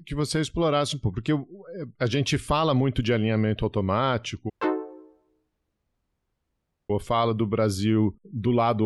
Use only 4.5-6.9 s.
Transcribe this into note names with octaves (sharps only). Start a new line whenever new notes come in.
D#4 F#4 A4 C5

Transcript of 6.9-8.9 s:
ou fala do Brasil do lado